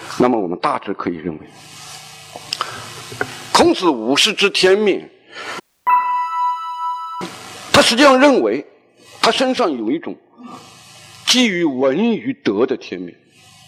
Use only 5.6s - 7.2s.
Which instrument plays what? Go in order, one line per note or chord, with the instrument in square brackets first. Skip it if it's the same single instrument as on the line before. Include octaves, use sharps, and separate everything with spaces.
[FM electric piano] B5 E6